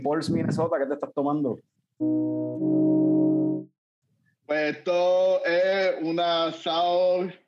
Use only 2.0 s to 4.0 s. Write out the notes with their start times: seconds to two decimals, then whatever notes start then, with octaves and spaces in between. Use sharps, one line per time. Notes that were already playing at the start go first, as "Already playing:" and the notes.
Already playing: B2 B3 D#4
2.58 C#3 F#3 D#4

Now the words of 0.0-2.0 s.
Paul's, Minnesota, ¿qué te estás tomando?